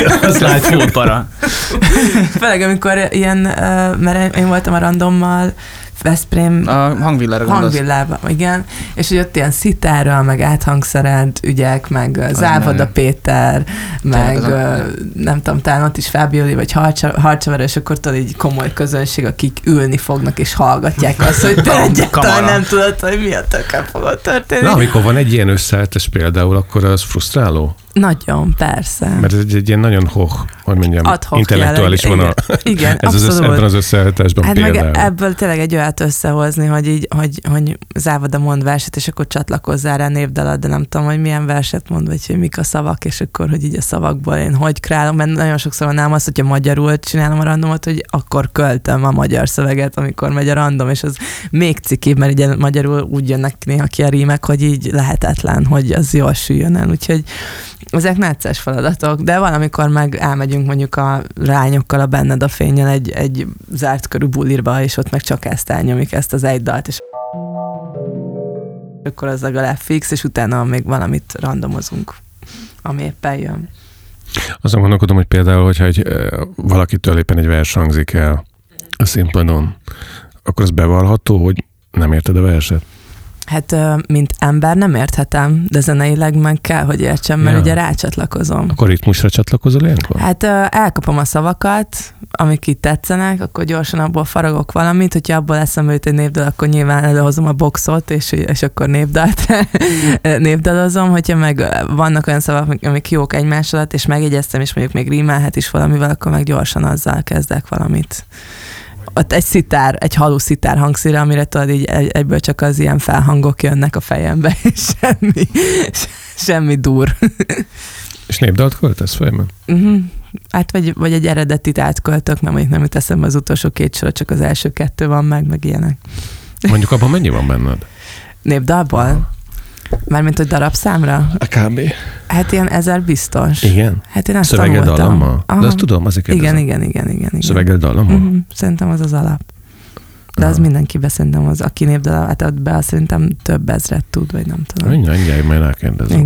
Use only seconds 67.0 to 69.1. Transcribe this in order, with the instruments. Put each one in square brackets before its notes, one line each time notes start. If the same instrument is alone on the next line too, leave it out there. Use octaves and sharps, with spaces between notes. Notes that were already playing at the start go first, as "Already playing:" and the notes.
Already playing: [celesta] B4
D#5 F#5 A5 D6
[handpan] F3 [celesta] B4
[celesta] D#5 F#5 A5 D6
[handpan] E3 [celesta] E4
[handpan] D3
[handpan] C3 [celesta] G#4 B4 D5
[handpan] F#3
[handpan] A#3 [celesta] E4
[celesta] G#4 B4 D5
A4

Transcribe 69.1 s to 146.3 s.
akkor az legalább fix, és utána még valamit randomozunk, ami éppen jön. Azon gondolkodom, hogy például, hogyha egy, valakitől éppen egy vers hangzik el a színpadon, akkor az bevallható, hogy nem érted a verset? Hát, mint ember nem érthetem, de zeneileg meg kell, hogy értsem, mert Ja. ugye rácsatlakozom. Akkor ritmusra csatlakozol ilyenkor? Hát elkapom a szavakat, amik itt tetszenek, akkor gyorsan abból faragok valamit, hogyha abból eszembe jut egy névdal, akkor nyilván előhozom a boxot, és, és akkor névdalt névdalozom, hogyha meg vannak olyan szavak, amik- amik jók egymás alatt, és megjegyeztem, és mondjuk még rímelhet is valamivel, akkor meg gyorsan azzal kezdek valamit. Ott egy szitár, egy halú szitár hangszíre, amire tudod, így egy- egyből csak az ilyen felhangok jönnek a fejembe, és semmi, semmi dur. És népdalt költesz fejben? Uh-huh. Hát vagy, vagy egy eredetit átköltök, mert mondjuk nem jut eszembe az utolsó két sor, csak az első kettő van meg, meg ilyenek. Mondjuk abban mennyi van benned? Népdalból? Mármint, hogy darabszámra? A kb. Hát ilyen ezer biztos. Igen? Hát én ezt Szöveged tanultam. dallammal? De Aha. azt tudom, azért Igen, kérdezem. igen, igen, igen. igen. Szöveged dallammal? Uh-huh. Szerintem az az alap. De az Aha. mindenkibe szerintem az, aki népdal, hát ott be azt szerintem több ezret tud, vagy nem tudom. Mindjárt, mindjárt, majd elkérdezem.